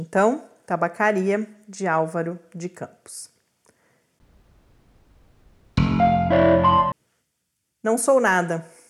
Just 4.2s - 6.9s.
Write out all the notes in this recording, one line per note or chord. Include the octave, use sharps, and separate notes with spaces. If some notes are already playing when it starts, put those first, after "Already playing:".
F1
F5
E4 C#5 D5
A5 C6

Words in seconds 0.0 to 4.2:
Então, Tabacaria de Álvaro de Campos.